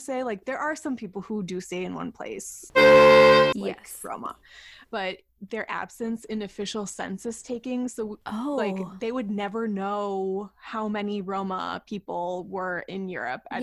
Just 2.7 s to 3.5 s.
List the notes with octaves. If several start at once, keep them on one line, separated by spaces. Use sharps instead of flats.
D2 C5